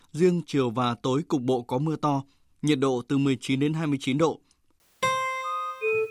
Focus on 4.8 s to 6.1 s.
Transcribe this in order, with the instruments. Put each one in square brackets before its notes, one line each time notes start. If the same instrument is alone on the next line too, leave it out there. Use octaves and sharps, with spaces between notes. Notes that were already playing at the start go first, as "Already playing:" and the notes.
[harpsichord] C5 [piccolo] C7
[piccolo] D#6
[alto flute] A4 [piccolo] D#7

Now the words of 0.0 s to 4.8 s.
riêng chiều và tối cục bộ có mưa to, nhiệt độ từ 19 đến 29 độ.